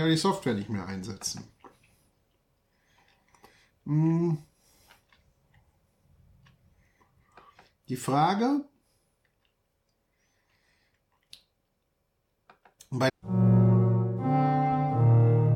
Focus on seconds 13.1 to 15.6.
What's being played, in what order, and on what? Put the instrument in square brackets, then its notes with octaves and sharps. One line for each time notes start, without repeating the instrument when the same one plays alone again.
[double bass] A#2 F#3
D3 C4
A#2 D#3